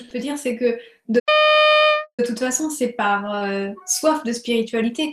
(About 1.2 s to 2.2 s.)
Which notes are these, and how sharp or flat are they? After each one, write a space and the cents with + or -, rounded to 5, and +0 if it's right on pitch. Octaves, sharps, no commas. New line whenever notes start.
D#5 -35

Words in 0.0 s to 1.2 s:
je peux dire, c'est que de